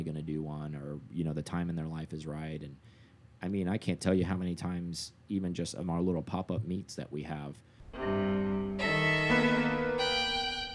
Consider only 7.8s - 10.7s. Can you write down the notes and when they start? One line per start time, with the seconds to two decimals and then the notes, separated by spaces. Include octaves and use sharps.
7.95 G2 C3
8.78 D#3 A4 E5
9.30 A#3 B3 B4
9.96 G5 F#6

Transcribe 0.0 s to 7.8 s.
going to do one, or you know, the time in their life is right. And I mean, I can't tell you how many times, even just on our little pop-up meets that we have,